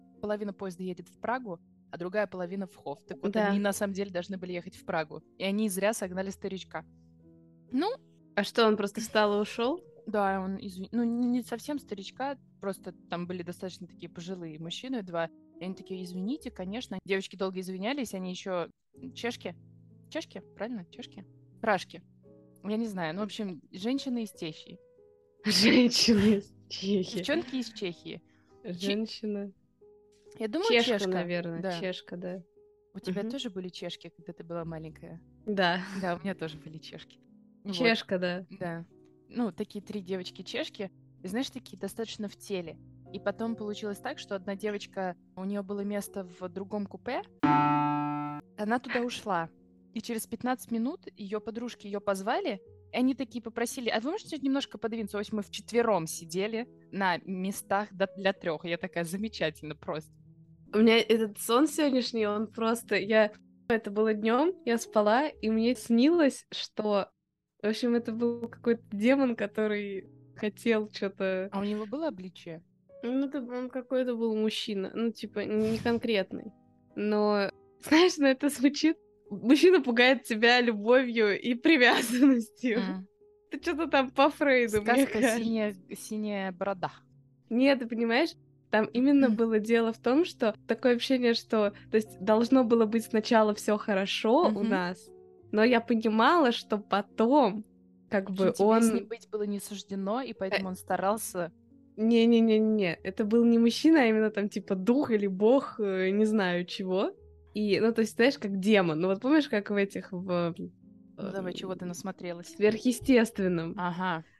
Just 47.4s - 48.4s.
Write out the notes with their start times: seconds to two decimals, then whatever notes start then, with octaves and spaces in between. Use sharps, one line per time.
47.43 D3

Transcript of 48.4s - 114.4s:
она туда ушла. И через 15 минут ее подружки ее позвали, и они такие попросили, а вы можете немножко подвинуться? В общем, мы вчетвером сидели на местах для трех. Я такая, замечательно просто. У меня этот сон сегодняшний, он просто... Я... Это было днем, я спала, и мне снилось, что... В общем, это был какой-то демон, который хотел что-то... А у него было обличие? Ну, это он какой-то был мужчина. Ну, типа, не конкретный. Но, знаешь, ну это звучит... Мужчина пугает тебя любовью и привязанностью. М. Это что-то там по Фрейду, мне Сказка кажется. «Синяя, «Синяя борода». Нет, ты понимаешь, там именно Мгм. было дело в том, что такое ощущение, что то есть должно было быть сначала все хорошо у Мгм. нас, но я понимала, что потом как бы тебе с ним он... быть было не суждено, и поэтому он старался... Не-не-не-не, это был не мужчина, а именно там типа дух или бог, э, не знаю чего. И, ну, то есть, знаешь, как демон. Ну, вот помнишь, как в этих, в... Ну, давай, чего ты э, насмотрелась? Сверхъестественном. Ага.